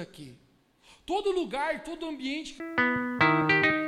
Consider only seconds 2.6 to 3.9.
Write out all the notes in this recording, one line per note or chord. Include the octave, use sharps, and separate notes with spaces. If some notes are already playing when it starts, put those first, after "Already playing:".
Already playing: E4
B3
D#3 E4
G4
D#4